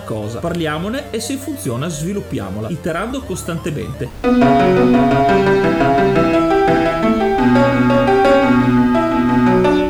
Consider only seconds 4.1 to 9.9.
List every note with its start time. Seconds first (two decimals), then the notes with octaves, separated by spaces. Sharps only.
4.24 B3
4.41 C#3
4.59 F#3
4.76 B3
4.94 C#3
5.11 C#3
5.29 G3
5.46 G3
5.64 E3
5.80 C#3
5.98 G3
6.16 E3
6.33 E4
6.50 G4
6.68 E3
6.85 E4
7.03 A3
7.20 G4
7.38 B2
7.55 C#4
7.72 B2
7.90 C#4
8.07 G4
8.25 C#4
8.42 B2
8.60 B2
8.77 B2
8.95 E4
9.11 B2
9.29 B2
9.46 F#3
9.64 D4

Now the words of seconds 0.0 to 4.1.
cosa, parliamone e se funziona sviluppiamola, iterando costantemente,